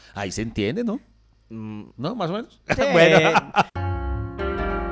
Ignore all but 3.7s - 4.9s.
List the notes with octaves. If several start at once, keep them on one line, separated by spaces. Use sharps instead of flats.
F#2 F3 C#4
C2
G#2
C#2 F3 G3
G1 D#3 F3 A#3
C#4